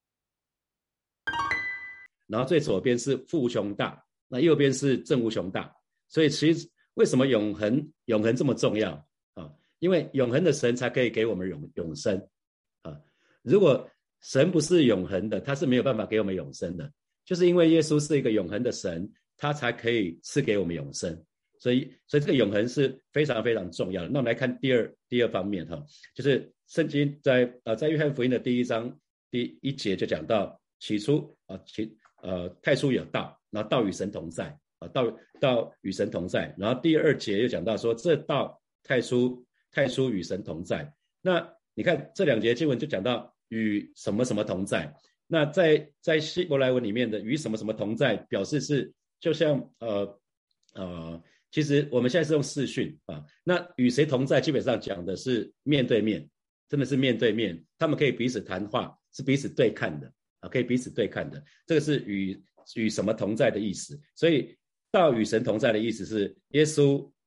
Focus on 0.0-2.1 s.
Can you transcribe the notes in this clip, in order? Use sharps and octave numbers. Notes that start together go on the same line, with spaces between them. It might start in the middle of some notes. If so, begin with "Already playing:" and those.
G6
A#5
C#6
D6
B6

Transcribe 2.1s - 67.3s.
然后最左边是负无穷大，那右边是正无穷大。所以其实为什么永恒永恒这么重要啊？因为永恒的神才可以给我们永永生。如果神不是永恒的，他是没有办法给我们永生的。就是因为耶稣是一个永恒的神，他才可以赐给我们永生。所以，所以这个永恒是非常非常重要的。那我们来看第二第二方面哈，就是圣经在呃在约翰福音的第一章第一节就讲到起初啊起呃太初有道，然后道与神同在啊道道与神同在，然后第二节又讲到说这道太初太初与神同在。那你看这两节经文就讲到与什么什么同在。那在在希伯来文里面的与什么什么同在，表示是就像呃呃。其实我们现在是用视讯啊，那与谁同在，基本上讲的是面对面，真的是面对面，他们可以彼此谈话，是彼此对看的啊，可以彼此对看的，这个是与与什么同在的意思。所以道与神同在的意思是，耶稣